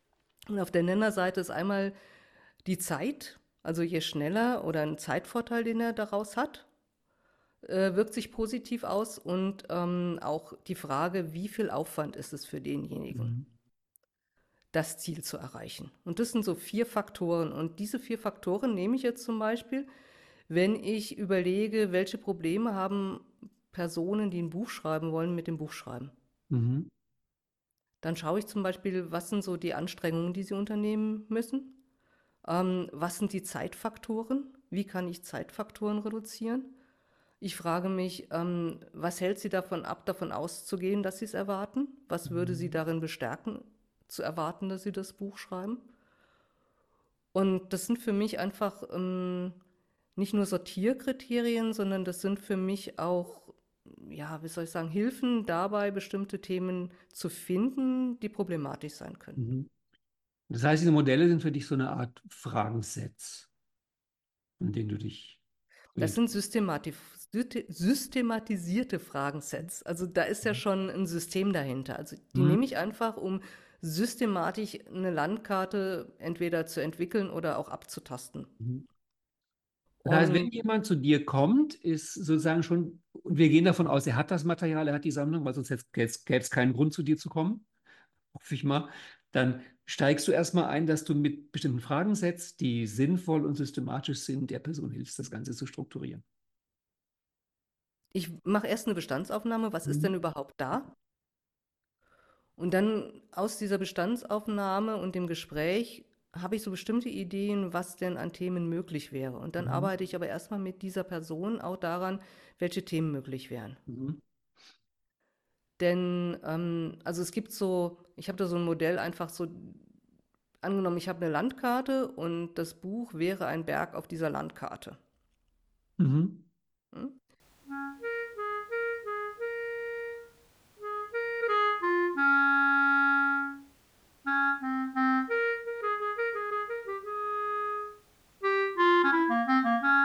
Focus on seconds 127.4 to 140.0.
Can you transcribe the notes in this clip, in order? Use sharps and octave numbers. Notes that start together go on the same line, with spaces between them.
C#4
A#4
G#4
A#4
G#4
A#4
G#4
A#4
A#4
G#4
F4
C#4
C#4
C4
C4
A#4
A#4
G#4
G#4
A#4
G#4
G#4
A#4
G4
G#4
G4
F4
C#4
E4
A#3
C4
A#3
C#4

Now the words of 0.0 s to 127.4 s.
Und auf der Nennerseite ist einmal die Zeit, also je schneller oder ein Zeitvorteil, den er daraus hat, äh, wirkt sich positiv aus und ähm, auch die Frage, wie viel Aufwand ist es für denjenigen, mhm. das Ziel zu erreichen. Und das sind so vier Faktoren. Und diese vier Faktoren nehme ich jetzt zum Beispiel, wenn ich überlege, welche Probleme haben Personen, die ein Buch schreiben wollen, mit dem Buchschreiben. Mhm. Dann schaue ich zum Beispiel, was sind so die Anstrengungen, die sie unternehmen müssen. Ähm, was sind die Zeitfaktoren? Wie kann ich Zeitfaktoren reduzieren? Ich frage mich, ähm, was hält Sie davon ab, davon auszugehen, dass Sie es erwarten? Was würde Sie mhm. darin bestärken, zu erwarten, dass Sie das Buch schreiben? Und das sind für mich einfach ähm, nicht nur Sortierkriterien, sondern das sind für mich auch, ja, wie soll ich sagen, Hilfen dabei, bestimmte Themen zu finden, die problematisch sein können. Mhm. Das heißt, diese Modelle sind für dich so eine Art Fragensets, in denen du dich das sind systematisierte Fragensets. Also da ist ja mhm. schon ein System dahinter. Also die mhm. nehme ich einfach, um systematisch eine Landkarte entweder zu entwickeln oder auch abzutasten. Mhm. Das heißt, wenn jemand zu dir kommt, ist sozusagen schon, und wir gehen davon aus, er hat das Material, er hat die Sammlung, weil sonst gäbe es keinen Grund, zu dir zu kommen, hoffe ich mal, dann steigst du erstmal ein, dass du mit bestimmten Fragen setzt, die sinnvoll und systematisch sind, der Person hilfst, das Ganze zu strukturieren. Ich mache erst eine Bestandsaufnahme, was mhm. ist denn überhaupt da? Und dann aus dieser Bestandsaufnahme und dem Gespräch habe ich so bestimmte Ideen, was denn an Themen möglich wäre. Und dann mhm. arbeite ich aber erstmal mit dieser Person auch daran, welche Themen möglich wären. Mhm. Denn, ähm, also es gibt so, ich habe da so ein Modell einfach so, angenommen, ich habe eine Landkarte und das Buch wäre ein Berg auf dieser Landkarte. Mhm.